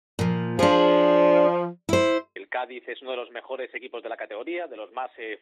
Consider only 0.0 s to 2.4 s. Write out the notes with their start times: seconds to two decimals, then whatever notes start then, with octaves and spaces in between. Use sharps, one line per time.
0.19 A#2 F3
0.59 F3 D4 G#4
1.89 E4 C5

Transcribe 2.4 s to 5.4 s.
El Cádiz es uno de los mejores equipos de la categoría, de los más eh,